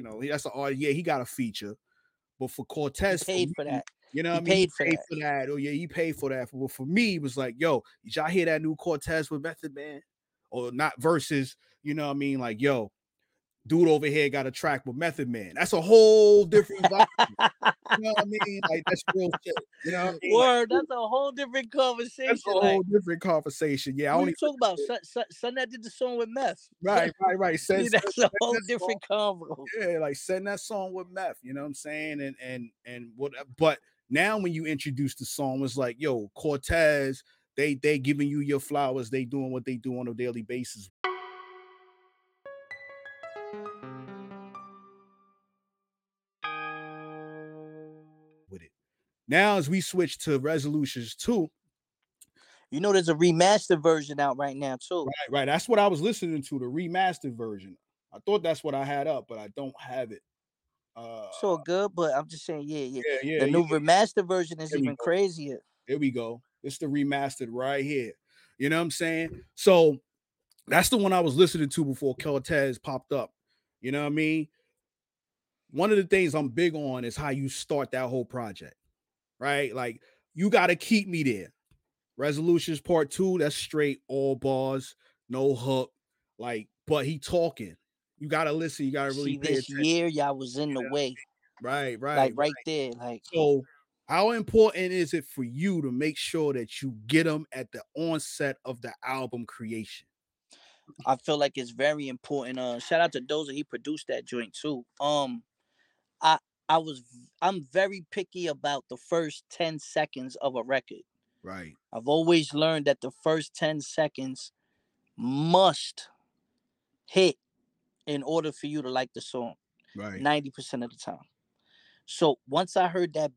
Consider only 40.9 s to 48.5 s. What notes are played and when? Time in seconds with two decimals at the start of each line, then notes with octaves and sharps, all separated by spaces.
41.04 F#4 B5 C#6
42.46 C#5
42.71 B6
42.89 C#5
43.05 G#6
43.23 E5
43.36 G#4
43.53 G#3
43.66 D#6
43.83 C3
44.08 G3
44.31 G3
44.55 D6
46.44 D#3 G5 G#5 D#6